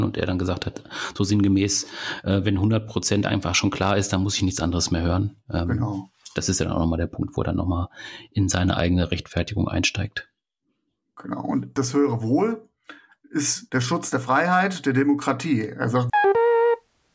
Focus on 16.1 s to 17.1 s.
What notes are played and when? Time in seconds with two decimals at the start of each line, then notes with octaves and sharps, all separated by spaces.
16.13 G#5
16.24 G4
16.35 A#4